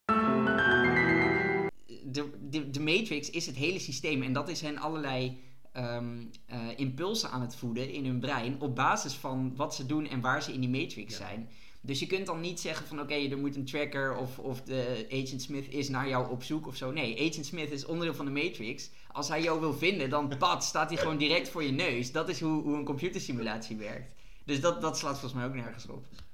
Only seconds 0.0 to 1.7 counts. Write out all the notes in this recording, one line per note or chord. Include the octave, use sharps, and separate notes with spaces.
A3 E6
C3
A3 F#6
G6
B2
G6
E2 C7
B6
E3
C7
G3 B6
G3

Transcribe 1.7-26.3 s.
de, de, de Matrix is het hele systeem en dat is hen allerlei ehm, eh, impulsen aan het voeden in hun brein op basis van wat ze doen en waar ze in die Matrix Ja. zijn. Dus je kunt dan niet zeggen van oké, er moet een tracker of, of de Agent Smith is naar jou op zoek of zo. Nee, Agent Smith is onderdeel van de Matrix. Als hij jou wil vinden, dan pat, staat hij gewoon direct voor je neus. Dat is hoe, hoe een computersimulatie werkt. Dus dat, dat slaat volgens mij ook nergens op.